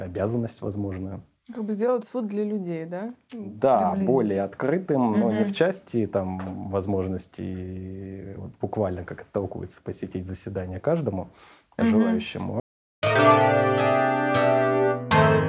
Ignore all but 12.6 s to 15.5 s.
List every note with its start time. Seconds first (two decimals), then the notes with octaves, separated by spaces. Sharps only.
13.03 A2 A#3 D#5
13.15 C3 D4 G4
13.78 G#4 E5
14.34 B2 E5
15.11 F2 G#2 D#3 A3 C5